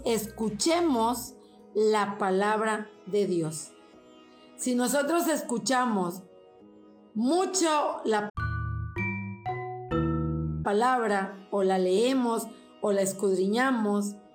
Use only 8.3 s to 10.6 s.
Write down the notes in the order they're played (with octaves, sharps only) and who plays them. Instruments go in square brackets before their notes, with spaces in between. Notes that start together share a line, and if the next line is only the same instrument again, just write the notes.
[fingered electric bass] D#2 A2 [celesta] D6 F#6
[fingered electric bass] G#2 G3 [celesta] F4 D7
[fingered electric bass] B2 [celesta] F#4 F#5
[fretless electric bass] D#2 [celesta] E4 B4 E6